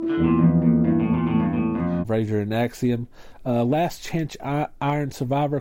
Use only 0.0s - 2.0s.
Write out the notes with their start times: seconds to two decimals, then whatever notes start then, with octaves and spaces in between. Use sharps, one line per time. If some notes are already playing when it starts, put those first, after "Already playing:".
Already playing: E4
0.10 D3
0.17 E2
0.24 A#2
0.39 F2 E3
0.62 F2 A#3
0.84 G2 E4
1.00 A2
1.07 E2
1.14 A#2
1.27 A2 E3
1.40 G2
1.52 A2 A#3
1.75 F1 F2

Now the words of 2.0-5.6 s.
Frazer and Axiom. Uh, last chance Iron Survivor